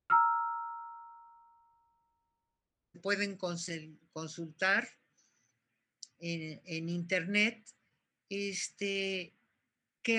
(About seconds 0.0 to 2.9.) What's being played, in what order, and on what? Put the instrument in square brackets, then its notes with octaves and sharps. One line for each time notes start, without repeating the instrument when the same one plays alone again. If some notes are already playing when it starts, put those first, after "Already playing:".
[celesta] A#5 E6 F6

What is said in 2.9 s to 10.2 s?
pueden consultar en, internet, este, que